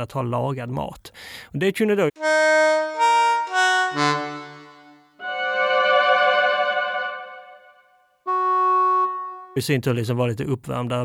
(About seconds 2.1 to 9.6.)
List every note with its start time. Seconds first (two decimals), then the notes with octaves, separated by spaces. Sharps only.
2.18 D#4
2.97 A#4
3.50 F#4
3.94 D3
5.23 C5 D5 F#5
8.27 F#4